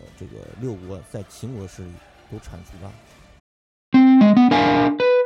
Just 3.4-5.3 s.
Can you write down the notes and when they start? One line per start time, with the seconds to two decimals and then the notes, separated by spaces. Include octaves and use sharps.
3.94 C4
4.21 G#3
4.37 B3
4.51 D4 A#4 F5 G#5
5.00 B4